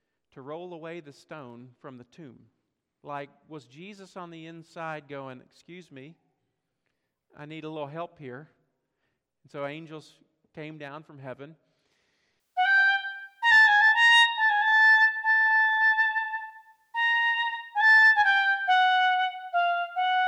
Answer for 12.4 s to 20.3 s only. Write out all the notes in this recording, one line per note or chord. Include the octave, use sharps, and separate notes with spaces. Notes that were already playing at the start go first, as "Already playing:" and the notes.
F#5
G5
A#5
A5
G#5
A5
A#5
A5
G#5
A5
A5
A#5
G#5
A5
G#5
G5
F#5
F5
F#5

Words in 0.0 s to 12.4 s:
to roll away the stone from the tomb? Like, was Jesus on the inside going, Excuse me, I need a little help here? And so angels came down from heaven